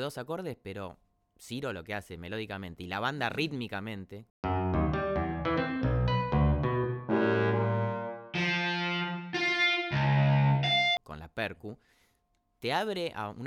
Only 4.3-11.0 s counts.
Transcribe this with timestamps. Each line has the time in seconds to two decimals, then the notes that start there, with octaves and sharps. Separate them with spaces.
4.44 F#2
4.74 D#2
4.93 G3
5.16 E2
5.45 E3
5.57 C4
5.83 B1
6.08 B4
6.32 D2
6.63 B2
7.09 F#2 A2 G3
7.52 A#2
8.35 F3
9.34 F4
9.92 C#2
10.64 F5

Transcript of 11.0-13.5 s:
con la percu, te abre a un